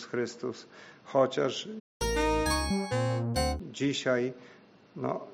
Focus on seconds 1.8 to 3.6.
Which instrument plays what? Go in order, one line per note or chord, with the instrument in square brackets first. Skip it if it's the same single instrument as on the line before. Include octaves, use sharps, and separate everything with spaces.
[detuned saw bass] A1 [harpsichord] A#4
[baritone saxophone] D#4
[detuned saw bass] C#2 [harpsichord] G#5 C#6
[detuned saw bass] G3
[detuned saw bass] A#2 [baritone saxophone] C4
[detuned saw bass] D2 [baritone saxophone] C4 [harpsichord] F#5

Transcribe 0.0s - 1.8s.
Chrystus, chociaż